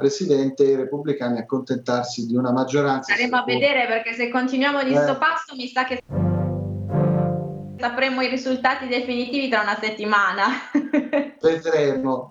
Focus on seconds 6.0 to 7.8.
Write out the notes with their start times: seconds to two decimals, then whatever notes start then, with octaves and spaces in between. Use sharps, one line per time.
6.10 G1 G2 F3
6.90 G2 D3 F3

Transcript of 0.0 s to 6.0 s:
presidente e i repubblicani accontentarsi di una maggioranza. Staremo a vedere perché se continuiamo di questo eh, passo mi sa che